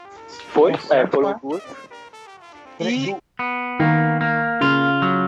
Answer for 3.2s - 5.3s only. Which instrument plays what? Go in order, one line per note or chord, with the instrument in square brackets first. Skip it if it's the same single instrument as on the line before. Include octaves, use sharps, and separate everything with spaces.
[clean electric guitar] B3
[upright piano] D#3 [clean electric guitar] A#3
[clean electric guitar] A#3
[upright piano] C#3 [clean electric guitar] F4
[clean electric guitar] F#3